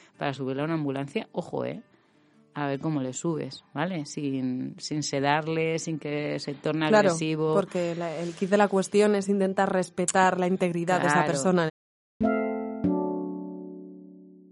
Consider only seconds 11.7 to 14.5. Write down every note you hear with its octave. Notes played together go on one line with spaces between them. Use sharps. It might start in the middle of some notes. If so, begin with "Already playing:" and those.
A3 C4 E5 F5
F#3 D4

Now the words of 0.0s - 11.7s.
para subirla a una ambulancia, ojo, ¿eh? A ver cómo le subes, ¿vale? Sin, sin sedarle, sin que se torne claro, agresivo. porque el kit de la cuestión es intentar respetar la integridad de esa persona en